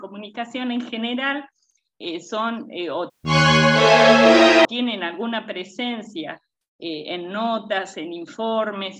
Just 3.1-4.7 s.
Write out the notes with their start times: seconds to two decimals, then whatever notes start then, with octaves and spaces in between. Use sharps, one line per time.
3.23 D#2 C#5 G#5 C6 C#6 F#6
3.72 A#3 A4 C5 C#5 E5 G#5
4.22 E4 F4 E5 G5 A#5 D#6